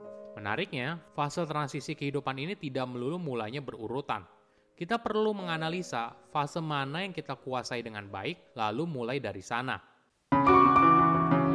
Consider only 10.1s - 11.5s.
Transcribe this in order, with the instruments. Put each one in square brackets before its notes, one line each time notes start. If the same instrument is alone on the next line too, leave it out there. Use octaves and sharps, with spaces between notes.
[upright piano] C#3 [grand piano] B5
[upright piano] F#4 [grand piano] D6
[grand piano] C#6
[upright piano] C#3
[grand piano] D6
[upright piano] E3
E3
E3
C#3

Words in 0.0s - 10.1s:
Menariknya, fase transisi kehidupan ini tidak melulu mulainya berurutan. Kita perlu menganalisa fase mana yang kita kuasai dengan baik, lalu mulai dari sana.